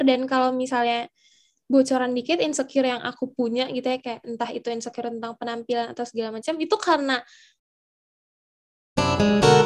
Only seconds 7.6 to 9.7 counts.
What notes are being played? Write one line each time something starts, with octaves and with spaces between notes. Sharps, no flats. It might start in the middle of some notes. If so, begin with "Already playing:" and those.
F#2 C3 D4 E4
G#3
B2 D3 F#4 A4 A#4